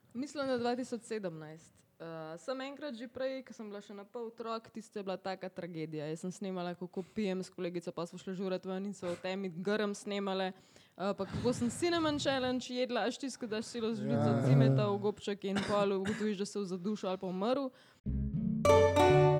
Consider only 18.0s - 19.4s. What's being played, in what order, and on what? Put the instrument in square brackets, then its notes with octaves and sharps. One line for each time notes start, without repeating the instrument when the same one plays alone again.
[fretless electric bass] C2 C3 G#3
D#3 F#3 A3
[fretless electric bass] F#2 C4 [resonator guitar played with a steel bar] A4 D5
[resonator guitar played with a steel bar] D4 F#4
[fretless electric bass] D3